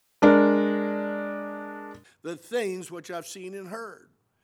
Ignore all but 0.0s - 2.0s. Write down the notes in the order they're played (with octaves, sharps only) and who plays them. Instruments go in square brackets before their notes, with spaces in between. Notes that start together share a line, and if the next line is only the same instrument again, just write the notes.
[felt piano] G#3 D4 A#4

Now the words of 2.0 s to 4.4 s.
the things which I've seen and heard